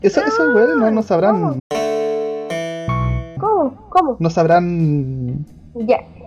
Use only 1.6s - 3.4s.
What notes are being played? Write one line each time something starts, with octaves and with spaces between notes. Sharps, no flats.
D3 A3
E3
B1 C#6